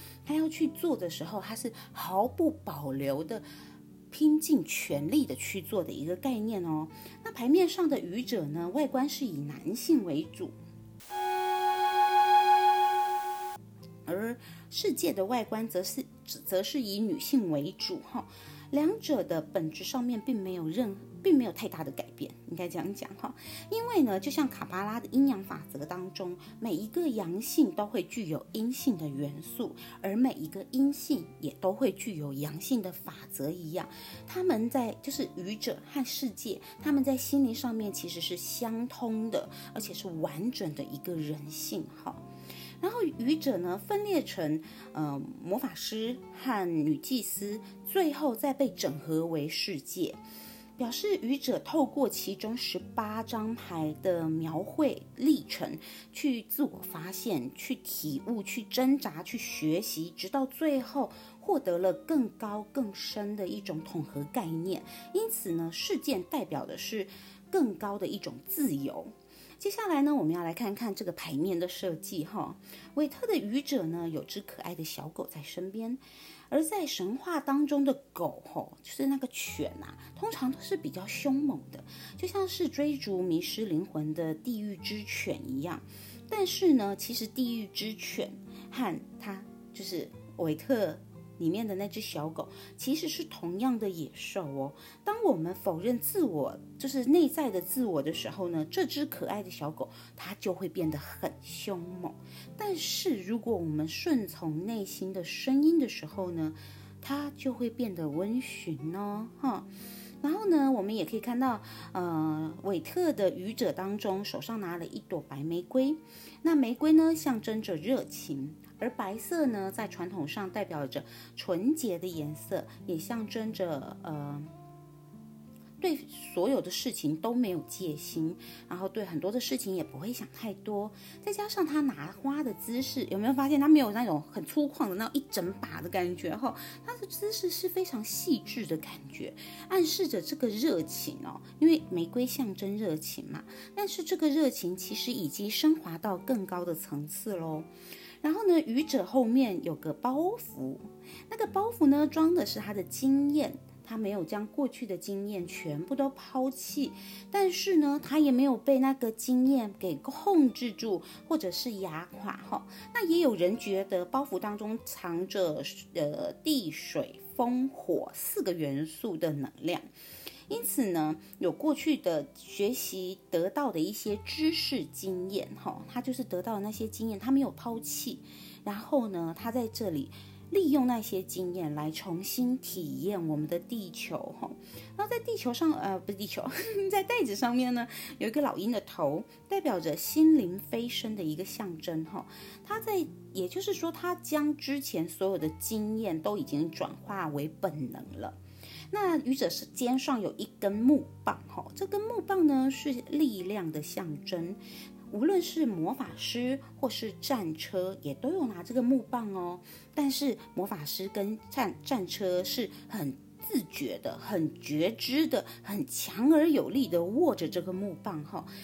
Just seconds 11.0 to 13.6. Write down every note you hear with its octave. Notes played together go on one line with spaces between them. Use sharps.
F#4 G#5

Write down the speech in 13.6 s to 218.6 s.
而世界的外观则是则是以女性为主哈。两者的本质上面并没有任，并没有太大的改变，应该这样讲哈。因为呢，就像卡巴拉的阴阳法则当中，每一个阳性都会具有阴性的元素，而每一个阴性也都会具有阳性的法则一样。他们在就是愚者和世界，他们在心灵上面其实是相通的，而且是完整的一个人性哈。然后愚者呢，分裂成呃魔法师和女祭司，最后再被整合为世界，表示愚者透过其中十八张牌的描绘历程，去自我发现、去体悟、去挣扎、去学习，直到最后获得了更高更深的一种统合概念。因此呢，事件代表的是更高的一种自由。接下来呢，我们要来看看这个牌面的设计哈。韦特的愚者呢，有只可爱的小狗在身边，而在神话当中的狗吼，就是那个犬呐，通常都是比较凶猛的，就像是追逐迷失灵魂的地狱之犬一样。但是呢，其实地狱之犬和它就是韦特。里面的那只小狗其实是同样的野兽哦。当我们否认自我，就是内在的自我的时候呢，这只可爱的小狗它就会变得很凶猛。但是如果我们顺从内心的声音的时候呢，它就会变得温驯哦，哈。然后呢，我们也可以看到，呃，韦特的愚者当中手上拿了一朵白玫瑰，那玫瑰呢象征着热情，而白色呢在传统上代表着纯洁的颜色，也象征着呃。对所有的事情都没有戒心，然后对很多的事情也不会想太多。再加上他拿花的姿势，有没有发现他没有那种很粗犷的那一整把的感觉？哈，他的姿势是非常细致的感觉，暗示着这个热情哦。因为玫瑰象征热情嘛，但是这个热情其实已经升华到更高的层次喽。然后呢，愚者后面有个包袱，那个包袱呢装的是他的经验。他没有将过去的经验全部都抛弃，但是呢，他也没有被那个经验给控制住，或者是压垮哈。那也有人觉得包袱当中藏着呃地水风火四个元素的能量，因此呢，有过去的学习得到的一些知识经验哈，他就是得到的那些经验，他没有抛弃，然后呢，他在这里。利用那些经验来重新体验我们的地球，哈。然后在地球上，呃，不是地球，在袋子上面呢，有一个老鹰的头，代表着心灵飞升的一个象征，哈。它在，也就是说，它将之前所有的经验都已经转化为本能了。那愚者是肩上有一根木棒，哈，这根木棒呢是力量的象征。无论是魔法师或是战车，也都有拿这个木棒哦。但是魔法师跟战战车是很自觉的、很觉知的、很强而有力的握着这个木棒哈。